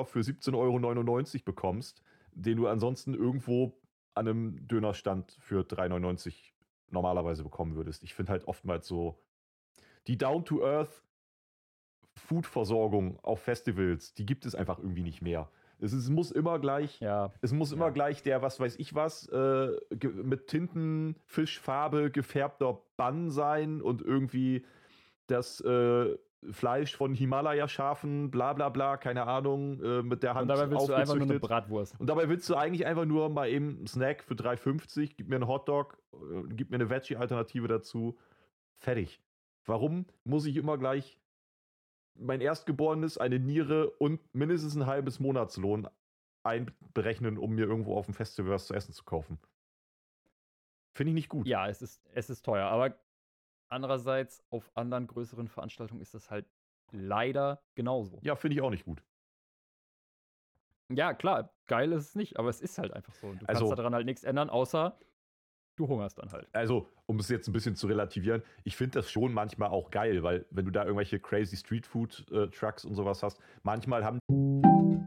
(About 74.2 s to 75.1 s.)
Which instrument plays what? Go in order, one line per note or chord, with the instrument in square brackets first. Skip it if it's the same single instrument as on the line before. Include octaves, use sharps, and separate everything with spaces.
[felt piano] C#3
E3 G3 G5